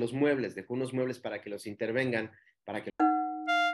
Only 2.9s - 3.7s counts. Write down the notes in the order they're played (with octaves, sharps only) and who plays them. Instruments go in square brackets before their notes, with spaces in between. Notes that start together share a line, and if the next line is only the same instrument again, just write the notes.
[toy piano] D#4 B4 F#5
[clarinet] F5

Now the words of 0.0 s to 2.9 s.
los muebles, dejó unos muebles para que los intervengan, para que